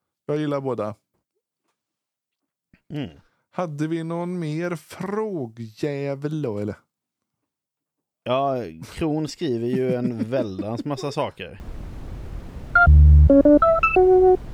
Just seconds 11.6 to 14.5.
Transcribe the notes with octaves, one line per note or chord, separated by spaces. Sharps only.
F5
D2
C#4
D4
E5
E6
F#4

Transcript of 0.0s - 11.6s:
jag gillar båda. Mm. Hade vi någon mer frågjävel då eller? Ja, Kron skriver ju en väldans massa saker.